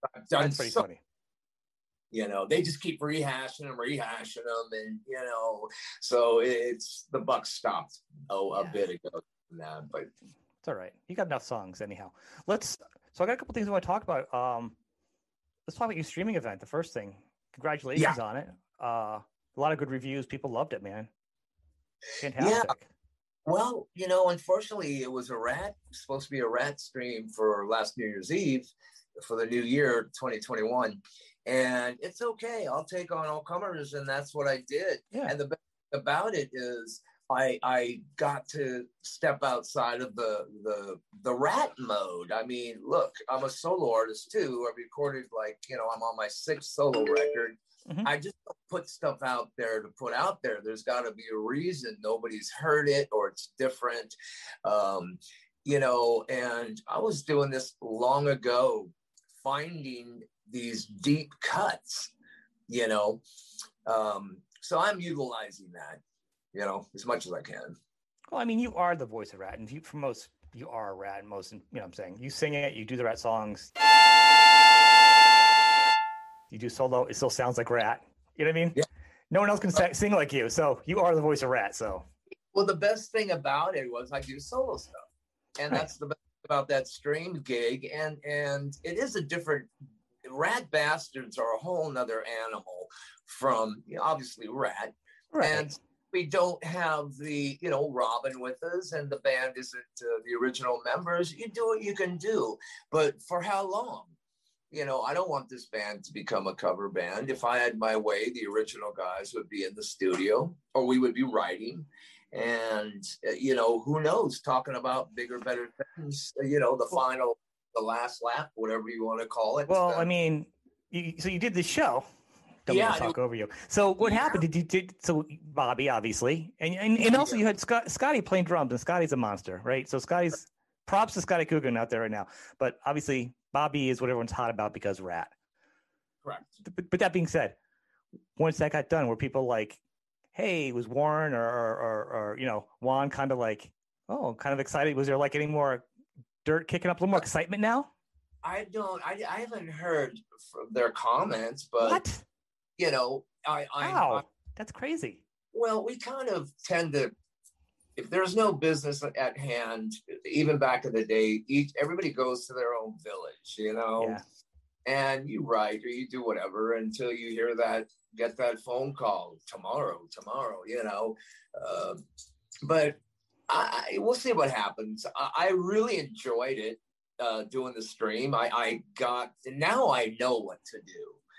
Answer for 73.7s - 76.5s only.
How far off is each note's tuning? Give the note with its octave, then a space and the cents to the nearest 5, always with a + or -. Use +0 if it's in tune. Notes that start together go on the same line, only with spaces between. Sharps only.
F5 +0 A5 +0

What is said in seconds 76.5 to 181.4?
you do solo. It still sounds like Ratt. You know what I mean? Yeah. No one else can sa- sing like you, so you are the voice of Rat. So Well, the best thing about it was I do solo stuff, and Right. that's the best about that stream gig. And and it is a different. Rat bastards are a whole nother animal from you know, obviously Ratt, and we don't have the you know Robbin with us, and the band isn't uh, the original members. You do what you can do, but for how long? You know, I don't want this band to become a cover band. If I had my way, the original guys would be in the studio, or we would be writing. And uh, you know, who knows? Talking about bigger, better things. You know, the final, the last lap, whatever you want to call it. well, I mean, you, so you did the show. Don't Yeah, yeah, I talk over you. So what Yeah. happened? Did you did so Bobby obviously, and and, and also you had Scott, Scotty playing drums, and Scotty's a monster, right? So Scotty's props to Scotty Coogan out there right now, but obviously Bobby is what everyone's hot about because Ratt. correct. but, but that being said, once that got done, were people like, "Hey, was Warren or or, or, or you know Juan kind of like, oh, kind of excited? Was there like any more dirt kicking up, a little more excitement now? I don't. I, I haven't heard from their comments, but what? you know, I, I, Wow, I that's crazy. well, we kind of tend to. If there's no business at hand, even back in the day, each everybody goes to their own village, you know, Yeah. and you write or you do whatever until you hear that, get that phone call tomorrow, tomorrow, you know. Uh, but I, I we'll see what happens. I, I really enjoyed it uh, doing the stream. I, I got now I know what to do,